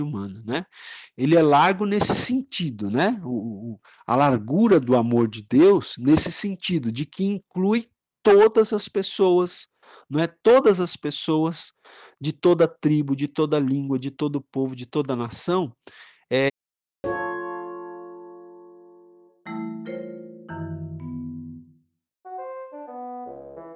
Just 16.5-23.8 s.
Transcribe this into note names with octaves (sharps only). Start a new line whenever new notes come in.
F4 A4 C#5
E3 G3 A3 E4
G3 F4 A#4 C5 C#5
F#2 D#3 E3 E4
B3
F#4
C5
D4
B3
C#2
E3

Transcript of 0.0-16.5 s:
humana, né? Ele é largo nesse sentido, né? O, o, a largura do amor de Deus nesse sentido de que inclui todas as pessoas, não é? Todas as pessoas de toda tribo, de toda língua, de todo povo, de toda nação, é,